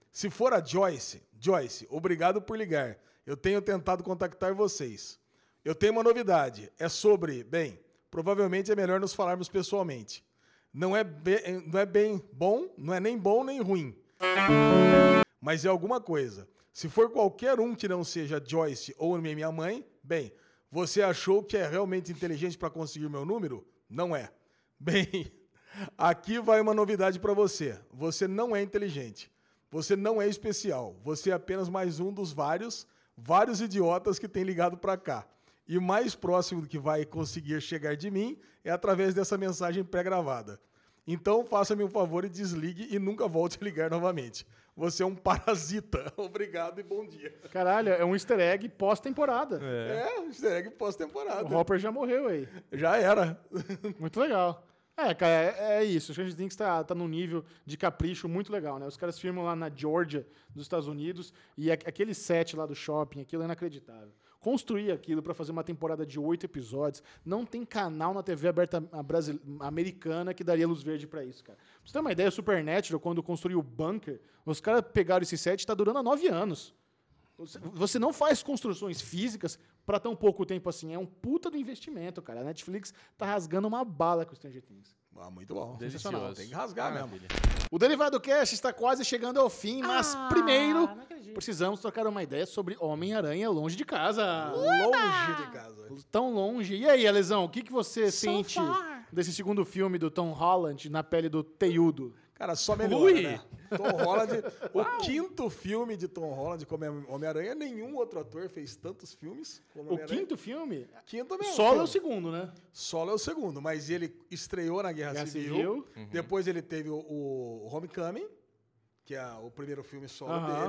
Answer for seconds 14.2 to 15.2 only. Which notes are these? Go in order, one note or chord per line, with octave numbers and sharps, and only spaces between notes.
F#3
G3
D3 A3
F#3
C#4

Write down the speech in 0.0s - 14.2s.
Se for a Joyce, Joyce, obrigado por ligar. Eu tenho tentado contactar vocês. Eu tenho uma novidade. É sobre, bem, provavelmente é melhor nos falarmos pessoalmente. Não é, be- não é bem bom, não é nem bom nem ruim,